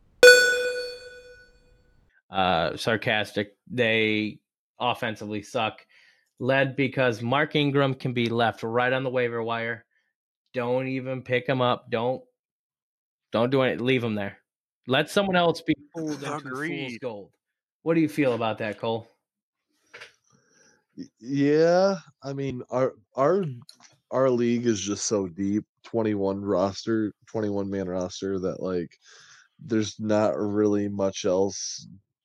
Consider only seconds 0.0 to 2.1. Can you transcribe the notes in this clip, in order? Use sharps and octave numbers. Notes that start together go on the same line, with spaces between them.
B4 F#6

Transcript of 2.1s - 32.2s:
uh, sarcastic. They offensively suck, led because Mark Ingram can be left right on the waiver wire. Don't even pick him up. Don't don't do it. Leave him there. Let someone else be fooled into fool's gold. What do you feel about that, Cole? Yeah, I mean our our our league is just so deep, 21 roster, 21 man roster that like there's not really much else